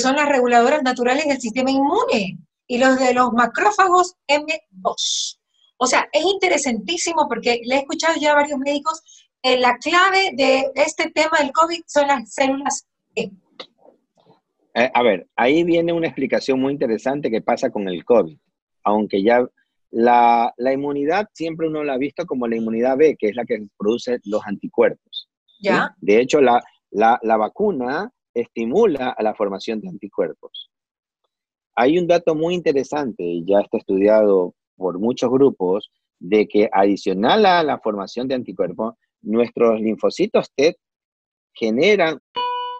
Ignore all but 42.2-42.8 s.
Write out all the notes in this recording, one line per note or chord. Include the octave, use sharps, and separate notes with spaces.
B4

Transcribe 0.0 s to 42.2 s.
son las reguladoras naturales del sistema inmune, y los de los macrófagos M2. O sea, es interesantísimo porque le he escuchado ya a varios médicos la clave de este tema del COVID son las células T. Eh, a ver, ahí viene una explicación muy interesante que pasa con el COVID. Aunque ya la, inmunidad siempre uno la ha visto como la inmunidad B, que es la que produce los anticuerpos. ¿Ya? De hecho, la, la vacuna estimula a la formación de anticuerpos. Hay un dato muy interesante, y ya está estudiado por muchos grupos, de que adicional a la formación de anticuerpos, nuestros linfocitos T generan